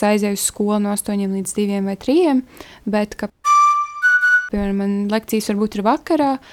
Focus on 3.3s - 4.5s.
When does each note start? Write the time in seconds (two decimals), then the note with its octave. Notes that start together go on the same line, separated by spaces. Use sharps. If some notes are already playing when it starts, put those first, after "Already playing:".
3.45 D6
4.03 F#6
4.22 F#6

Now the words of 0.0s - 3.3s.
aizēju uz skolu no 8 līdz 2 vai 3, bet, ka,